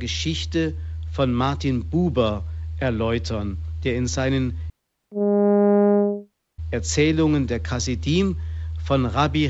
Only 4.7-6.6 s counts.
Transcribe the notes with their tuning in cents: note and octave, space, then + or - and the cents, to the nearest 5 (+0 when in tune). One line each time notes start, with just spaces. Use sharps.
G#3 -30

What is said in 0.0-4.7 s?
Geschichte von Martin Buber erläutern, der in seinen